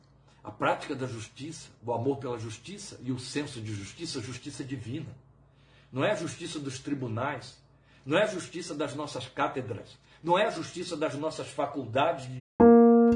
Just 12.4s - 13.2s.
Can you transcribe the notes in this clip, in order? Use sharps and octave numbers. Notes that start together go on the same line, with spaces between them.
A#3